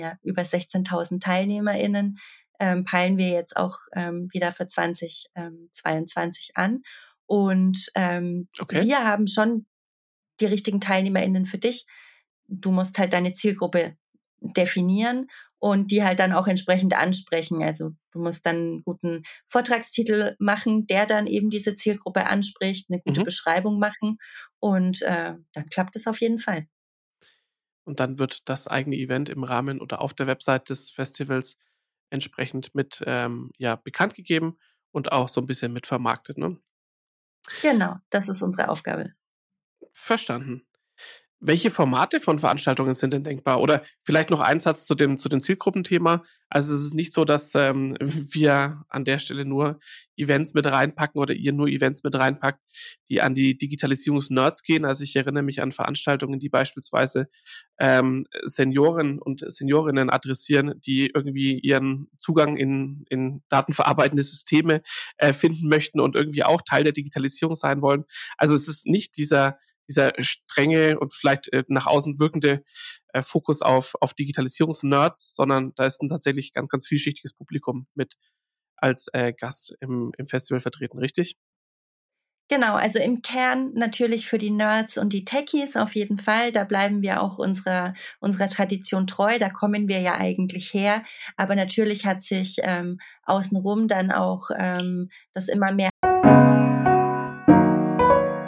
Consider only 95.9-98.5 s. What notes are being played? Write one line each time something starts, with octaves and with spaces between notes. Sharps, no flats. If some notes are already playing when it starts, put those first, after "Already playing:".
F#4
C#3 G#3 B3
F#4
D#3 F#3 A#3
B4
C#5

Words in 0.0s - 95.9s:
ja über 16.000 TeilnehmerInnen. Ähm, peilen wir jetzt auch ähm, wieder für 2022 ähm, an. Und ähm, okay. wir haben schon die richtigen TeilnehmerInnen für dich. Du musst halt deine Zielgruppe definieren und die halt dann auch entsprechend ansprechen. Also du musst dann einen guten Vortragstitel machen, der dann eben diese Zielgruppe anspricht, eine gute mhm. Beschreibung machen und äh, dann klappt es auf jeden Fall. Und dann wird das eigene Event im Rahmen oder auf der Website des Festivals entsprechend mit ähm, ja, bekannt gegeben und auch so ein bisschen mit vermarktet. Ne? Genau, das ist unsere Aufgabe. Verstanden. Welche Formate von Veranstaltungen sind denn denkbar? Oder vielleicht noch ein Satz zu dem, zu dem Zielgruppenthema. Also es ist nicht so, dass ähm, wir an der Stelle nur Events mit reinpacken oder ihr nur Events mit reinpackt, die an die Digitalisierungsnerds gehen. Also ich erinnere mich an Veranstaltungen, die beispielsweise ähm, Senioren und Seniorinnen adressieren, die irgendwie ihren Zugang in, in datenverarbeitende Systeme äh, finden möchten und irgendwie auch Teil der Digitalisierung sein wollen. Also es ist nicht dieser dieser strenge und vielleicht äh, nach außen wirkende äh, Fokus auf, auf Digitalisierungsnerds, sondern da ist ein tatsächlich ganz, ganz vielschichtiges Publikum mit als äh, Gast im, im Festival vertreten, richtig? Genau, also im Kern natürlich für die Nerds und die Techies auf jeden Fall. Da bleiben wir auch unserer, unserer Tradition treu. Da kommen wir ja eigentlich her. Aber natürlich hat sich ähm, außenrum dann auch ähm, das immer mehr